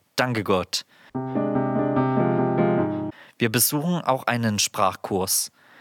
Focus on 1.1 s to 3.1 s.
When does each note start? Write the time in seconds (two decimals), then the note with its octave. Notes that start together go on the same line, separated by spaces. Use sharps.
1.15 C3
1.35 G#3 D4
1.55 C3
1.75 G#3 D4
1.96 C3
2.17 F3 G#3
2.38 C3
2.58 F3 G#3
2.78 G#2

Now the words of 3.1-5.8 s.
Wir besuchen auch einen Sprachkurs.